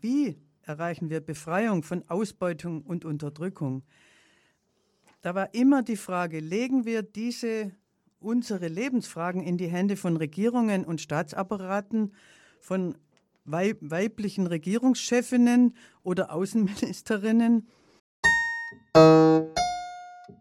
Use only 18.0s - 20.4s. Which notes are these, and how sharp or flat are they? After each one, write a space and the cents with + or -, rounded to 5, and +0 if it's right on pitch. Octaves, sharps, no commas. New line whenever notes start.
A#5 -15
D#3 +40
F5 +40